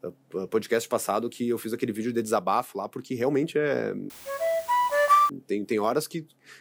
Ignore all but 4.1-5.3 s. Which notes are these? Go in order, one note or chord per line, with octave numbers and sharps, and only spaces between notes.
C#5
E5
B5
D5
D6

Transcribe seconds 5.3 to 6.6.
Tem, tem horas que